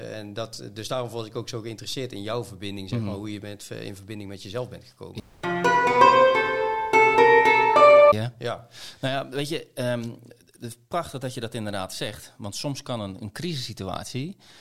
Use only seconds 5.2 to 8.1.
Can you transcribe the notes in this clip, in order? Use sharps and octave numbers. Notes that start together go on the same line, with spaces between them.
F3
B4
B3
C5
A4
A4
A#4
A4
D5